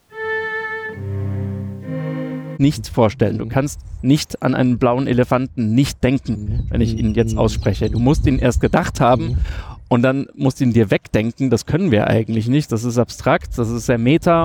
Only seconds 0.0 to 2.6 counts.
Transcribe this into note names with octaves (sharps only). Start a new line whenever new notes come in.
A4
G2 C3
D#3 C4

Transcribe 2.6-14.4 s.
nicht vorstellen. Du kannst nicht an einen blauen Elefanten nicht denken, wenn ich ihn jetzt ausspreche. Du musst ihn erst gedacht haben und dann musst du ihn dir wegdenken, das können wir eigentlich nicht. Das ist abstrakt, das ist sehr meta